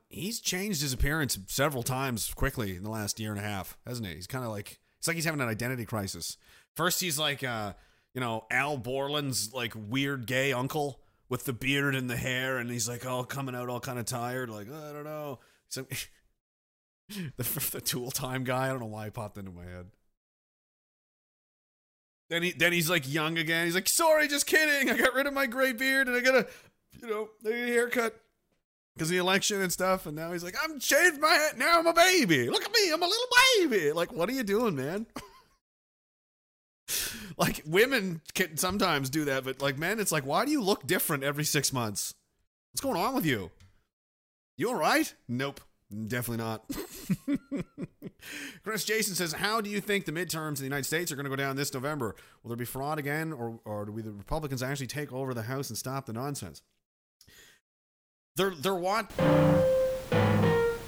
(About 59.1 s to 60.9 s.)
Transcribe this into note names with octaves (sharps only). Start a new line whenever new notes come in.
F#2 D#3 D4 C5
G#2 E3 B4
A#4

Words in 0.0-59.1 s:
he's changed his appearance several times quickly in the last year and a half, hasn't he? He's kind of like it's like he's having an identity crisis. First, he's like uh, you know Al Borland's like weird gay uncle with the beard and the hair, and he's like all coming out all kind of tired, like I don't know. So, the the Tool Time guy. I don't know why he popped into my head. Then he then he's like young again. He's like, sorry, just kidding. I got rid of my gray beard and I got a, you know, a haircut because the election and stuff. And now he's like, I'm changed my head. Now I'm a baby. Look at me. I'm a little baby. Like, what are you doing, man? like women can sometimes do that, but like men, it's like, why do you look different every six months? What's going on with you? You all right? Nope. Definitely not. Chris Jason says, How do you think the midterms in the United States are going to go down this November? Will there be fraud again, or, or do we, the Republicans actually take over the House and stop the nonsense? They're they're want